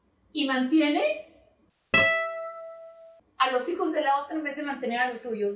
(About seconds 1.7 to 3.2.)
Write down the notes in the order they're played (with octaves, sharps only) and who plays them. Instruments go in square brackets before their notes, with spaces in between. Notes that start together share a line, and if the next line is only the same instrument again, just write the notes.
[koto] E5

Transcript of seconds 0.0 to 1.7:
y mantiene